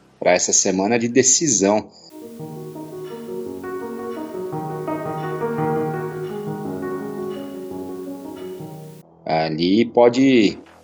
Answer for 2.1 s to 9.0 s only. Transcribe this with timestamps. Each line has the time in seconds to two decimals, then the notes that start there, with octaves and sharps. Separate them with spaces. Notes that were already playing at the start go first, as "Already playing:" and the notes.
Already playing: D#4 F#4
2.22 A#3
2.39 D#3
2.56 F#4
2.75 D#4
2.92 F#4
3.10 A#3
3.28 F#3
3.46 F#2
3.64 F#4
3.81 A#3
3.99 F#4
4.17 D#4
4.34 F#3
4.52 D#3
4.70 F#4
4.87 D#4
5.05 D#3
5.23 F#4
5.41 A#3
5.58 D#3
5.76 D#3
5.94 F#4
6.12 F#4
6.29 G#3
6.47 D#3
6.65 F#2
6.82 F#4
7.00 G#3
7.18 F#4
7.36 C#4
7.54 F#3
7.71 F#2
7.89 F#4
8.06 C#4
8.24 D#4
8.41 F#3
8.60 D#3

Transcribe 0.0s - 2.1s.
para essa semana de decisão.